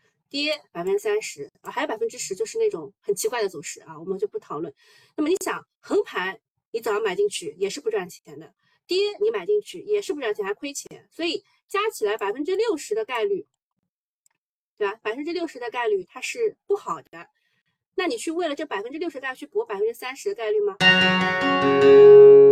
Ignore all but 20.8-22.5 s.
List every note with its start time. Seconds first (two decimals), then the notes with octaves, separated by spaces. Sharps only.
20.81 F#3 A#5
21.01 F#3
21.21 F#3
21.41 C#4
21.62 C#3
21.81 C#3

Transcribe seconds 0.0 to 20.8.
跌百分之三十啊，还有百分之十就是那种很奇怪的走势啊，我们就不讨论。那么你想，横盘你早上买进去也是不赚钱的，跌你买进去也是不赚钱，还亏钱，所以。加起来百分之六十的概率，对吧？百分之六十的概率它是不好的，那你去为了这百分之六十概率去搏百分之三十的概率吗？